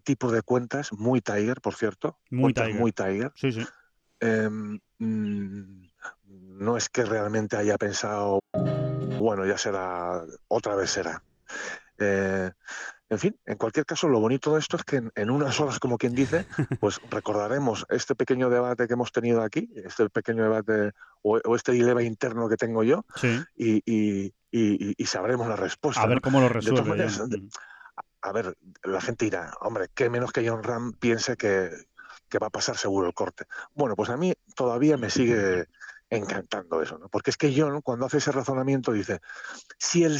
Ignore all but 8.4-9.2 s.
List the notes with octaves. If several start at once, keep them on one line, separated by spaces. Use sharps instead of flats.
C2 C3 D#3 G3 D#5
C3 F3 G#3